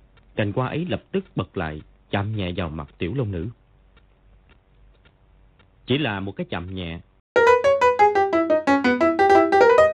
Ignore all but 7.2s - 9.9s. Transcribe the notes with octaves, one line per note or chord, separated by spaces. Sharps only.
A#4
B4
C#5
B4
G#4
G4
E4
D#4
C#4
B3
E4
G4
G4
E4
G4
A#4
B4
D#5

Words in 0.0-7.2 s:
Cành hoa ấy lập tức bật lại, chạm nhẹ vào mặt tiểu long nữ. Chỉ là một cái chạm nhẹ,